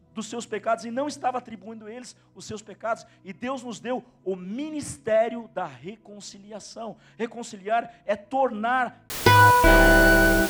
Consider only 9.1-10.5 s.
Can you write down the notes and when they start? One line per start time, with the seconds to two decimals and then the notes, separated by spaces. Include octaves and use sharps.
9.26 G#2 B4 F#6
9.64 D1 G3 D#4 E4 F#6